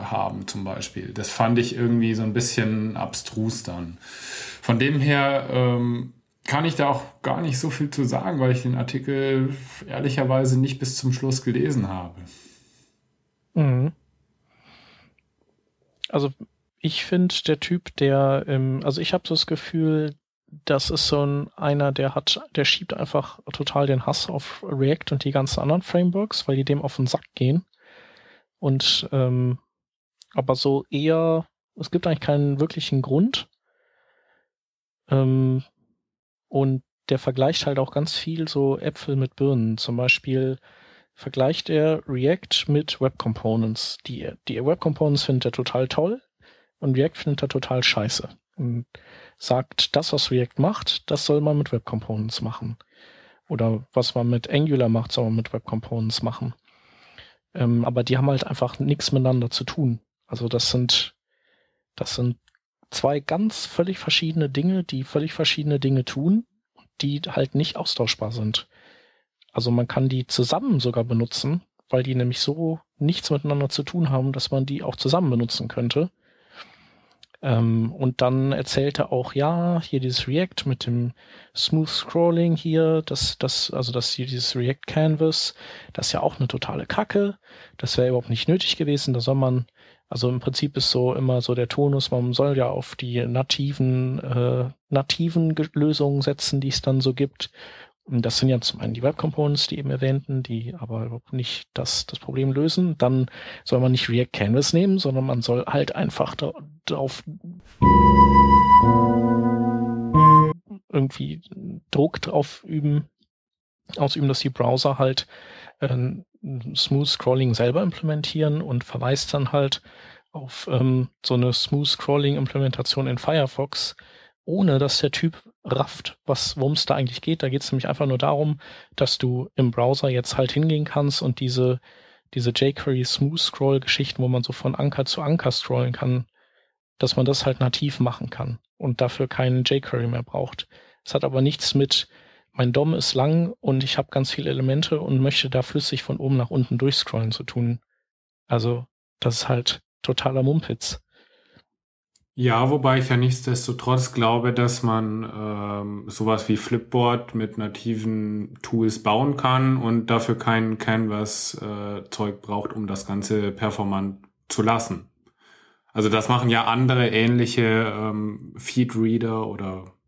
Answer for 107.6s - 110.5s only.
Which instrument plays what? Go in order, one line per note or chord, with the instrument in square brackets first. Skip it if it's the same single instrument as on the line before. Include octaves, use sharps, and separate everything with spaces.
[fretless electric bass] C#2 F#2 [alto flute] B5
[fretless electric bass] A#2 [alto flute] B3
[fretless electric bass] D#3 [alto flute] C6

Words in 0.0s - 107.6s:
haben zum Beispiel. Das fand ich irgendwie so ein bisschen abstrus dann. Von dem her ähm, kann ich da auch gar nicht so viel zu sagen, weil ich den Artikel ehrlicherweise nicht bis zum Schluss gelesen habe. Mhm. Also ich finde, der Typ, der, ähm, also ich habe so das Gefühl, das ist so ein einer, der hat, der schiebt einfach total den Hass auf React und die ganzen anderen Frameworks, weil die dem auf den Sack gehen. Und ähm, aber so eher, es gibt eigentlich keinen wirklichen Grund. Ähm, und der vergleicht halt auch ganz viel so Äpfel mit Birnen. Zum Beispiel vergleicht er React mit Web Components. Die, die Web Components findet er total toll und React findet er total scheiße. Und sagt, das, was React macht, das soll man mit Web Components machen. Oder was man mit Angular macht, soll man mit Web Components machen. Ähm, aber die haben halt einfach nichts miteinander zu tun. Also das sind, das sind zwei ganz völlig verschiedene Dinge, die völlig verschiedene Dinge tun, die halt nicht austauschbar sind. Also man kann die zusammen sogar benutzen, weil die nämlich so nichts miteinander zu tun haben, dass man die auch zusammen benutzen könnte. Ähm, und dann erzählt er auch, ja, hier dieses React mit dem Smooth Scrolling hier, das, das, also das hier dieses React Canvas, das ist ja auch eine totale Kacke. Das wäre überhaupt nicht nötig gewesen. Da soll man, also im Prinzip ist so immer so der Tonus, man soll ja auf die nativen, äh, nativen Lösungen setzen, die es dann so gibt. Das sind ja zum einen die Web Components, die eben erwähnten, die aber überhaupt nicht das, das Problem lösen. Dann soll man nicht React Canvas nehmen, sondern man soll halt einfach darauf